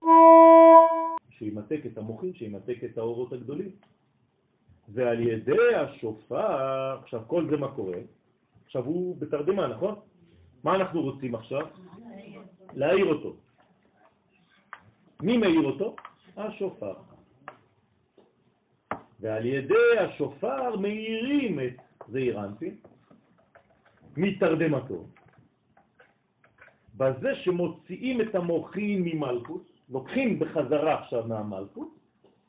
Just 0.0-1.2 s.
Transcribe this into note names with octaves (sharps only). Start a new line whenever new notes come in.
E4